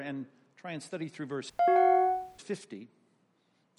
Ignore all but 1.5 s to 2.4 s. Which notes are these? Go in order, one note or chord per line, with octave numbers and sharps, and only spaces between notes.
F5
F#4
F#5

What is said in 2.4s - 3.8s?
50.